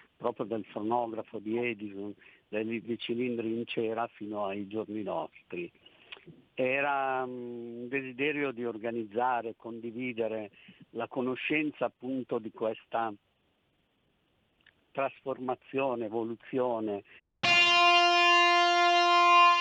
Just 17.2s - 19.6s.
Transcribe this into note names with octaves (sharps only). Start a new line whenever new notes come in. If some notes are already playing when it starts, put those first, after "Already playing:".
F4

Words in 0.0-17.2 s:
proprio del fonografo di Edison, dei, dei cilindri in cera fino ai giorni nostri. Era mm, un desiderio di organizzare, condividere la conoscenza appunto di questa trasformazione, evoluzione